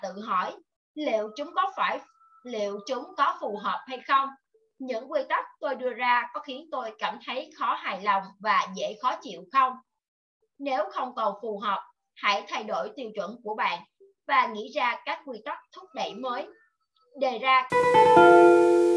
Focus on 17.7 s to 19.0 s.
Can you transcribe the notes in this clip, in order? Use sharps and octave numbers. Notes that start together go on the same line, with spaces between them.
B4
B4
A4
A4
F4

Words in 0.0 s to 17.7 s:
tự hỏi liệu chúng có phải liệu chúng có phù hợp hay không. Những quy tắc tôi đưa ra có khiến tôi cảm thấy khó hài lòng và dễ khó chịu không? Nếu không còn phù hợp, hãy thay đổi tiêu chuẩn của bạn và nghĩ ra các quy tắc thúc đẩy mới. Đề ra